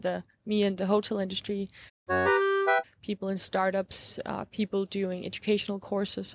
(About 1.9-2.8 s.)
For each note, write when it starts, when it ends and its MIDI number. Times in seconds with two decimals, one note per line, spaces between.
2.09 2.26 42
2.09 2.26 66
2.09 2.26 73
2.26 2.71 67
2.26 2.37 71
2.26 2.37 82
2.41 2.61 91
2.67 2.78 71
2.67 2.78 76
2.67 2.78 79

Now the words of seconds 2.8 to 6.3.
people in startups, uh, people doing educational courses